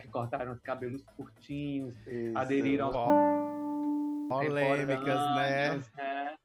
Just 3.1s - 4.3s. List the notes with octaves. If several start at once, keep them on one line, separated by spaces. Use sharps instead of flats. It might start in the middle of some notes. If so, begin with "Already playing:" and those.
Already playing: D4